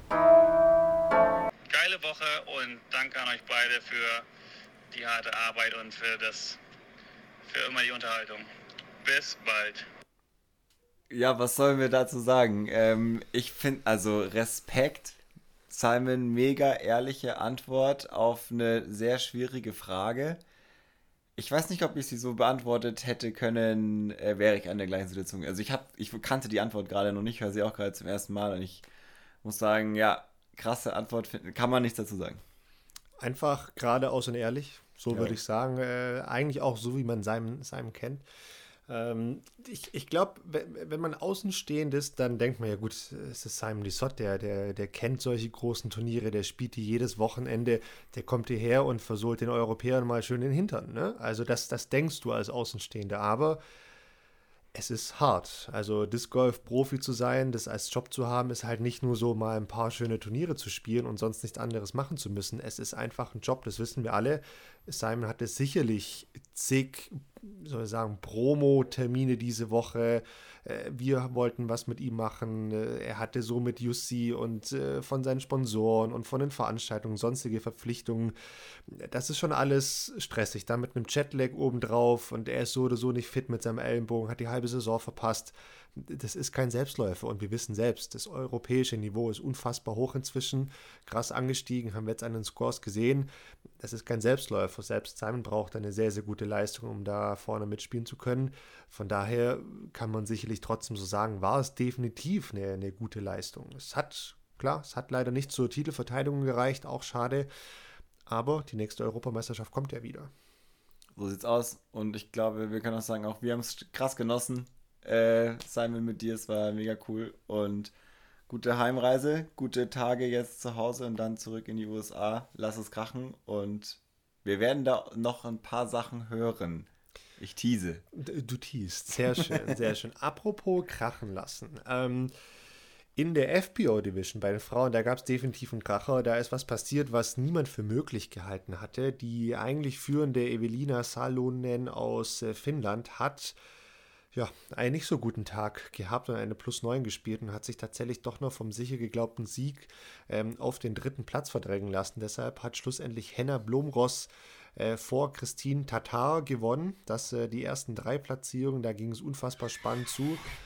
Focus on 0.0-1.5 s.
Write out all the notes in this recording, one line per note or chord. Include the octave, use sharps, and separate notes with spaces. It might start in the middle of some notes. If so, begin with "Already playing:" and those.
E3 D#4 E4
F3 A3 C#4